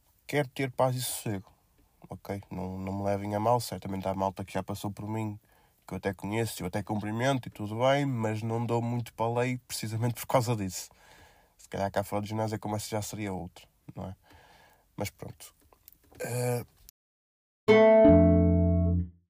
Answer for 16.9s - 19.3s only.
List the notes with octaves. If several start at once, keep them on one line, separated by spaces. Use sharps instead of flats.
A3 B3 A4
F2 D4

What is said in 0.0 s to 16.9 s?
quero ter paz e sossego. Ok? Não, não me levem a mal, certamente há malta que já passou por mim, que eu até conheço, eu até cumprimento e tudo bem, mas não dou muito para a lei precisamente por causa disso. Se calhar cá fora do ginásio como essa já seria outro, não é? Mas pronto. Uh,